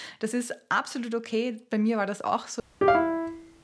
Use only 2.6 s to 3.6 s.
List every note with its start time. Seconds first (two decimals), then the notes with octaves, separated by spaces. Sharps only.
2.81 G4
2.88 F5
2.95 E4